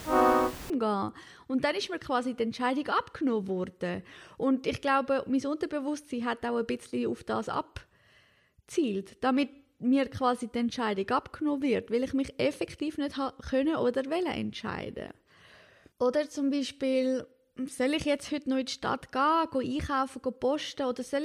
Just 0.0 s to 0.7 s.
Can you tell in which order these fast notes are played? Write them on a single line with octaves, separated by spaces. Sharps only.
D#4 C4 F#4 B3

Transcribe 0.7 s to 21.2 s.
mehr gehen. Und dann ist mir quasi die Entscheidung abgenommen worden. Und ich glaube, mein Unterbewusstsein hat auch ein bisschen auf das abzielt, damit mir quasi die Entscheidung abgenommen wird, weil ich mich effektiv nicht können oder wollen entscheiden. Oder zum Beispiel, soll ich jetzt heute noch in die Stadt gehen, gehen einkaufen, gehen posten, oder soll